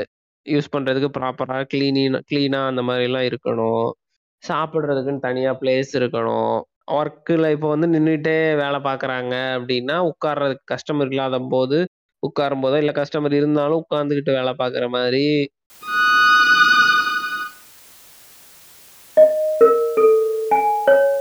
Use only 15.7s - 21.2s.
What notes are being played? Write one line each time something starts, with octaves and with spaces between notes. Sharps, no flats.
D#6 F#6
D#5
A#4
A4
G#5
C#5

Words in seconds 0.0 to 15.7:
யூஸ் பண்றதுக்கு ப்ராப்பரா கிளீனிங் கிளீனா அந்த மாதிரி எல்லாம் இருக்கணும். சாப்பிடுறதுக்குன்னு தனியா பிளேஸ் இருக்கணும். ஒர்க்கில் இப்போ வந்து நின்றுட்டே வேலை பார்க்குறாங்க அப்படின்னா உட்கார்றதுக்கு கஸ்டமர் இல்லாத போது உட்காரும் போதோ இல்லை கஸ்டமர் இருந்தாலும் உட்காந்துக்கிட்டு வேலை பார்க்குற மாதிரி